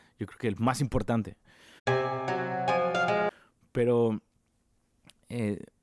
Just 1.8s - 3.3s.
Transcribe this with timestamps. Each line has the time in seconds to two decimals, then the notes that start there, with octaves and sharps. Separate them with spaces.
1.87 C3 G#5
2.28 F#3
2.68 F3 G#5
2.95 F5
3.08 G#3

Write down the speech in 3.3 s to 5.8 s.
Pero eh,